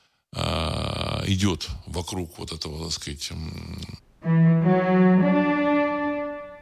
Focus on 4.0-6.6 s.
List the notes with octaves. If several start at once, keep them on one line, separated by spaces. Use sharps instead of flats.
E3
F#3
D4